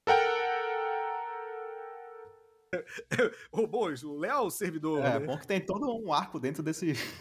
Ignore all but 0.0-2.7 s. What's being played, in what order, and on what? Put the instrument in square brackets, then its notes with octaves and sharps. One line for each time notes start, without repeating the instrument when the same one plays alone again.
[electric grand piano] A4 A#4 F#5 G5 A#5